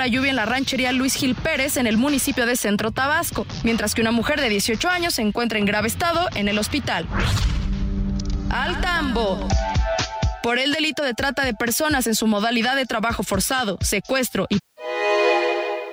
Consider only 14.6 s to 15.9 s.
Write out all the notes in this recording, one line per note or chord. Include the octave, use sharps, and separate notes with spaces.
F4 G#4 B4 D#5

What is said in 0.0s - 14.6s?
la lluvia en la ranchería Luis Gil Pérez en el municipio de Centro Tabasco, mientras que una mujer de 18 años se encuentra en grave estado en el hospital. Al tambo por el delito de trata de personas en su modalidad de trabajo forzado, secuestro y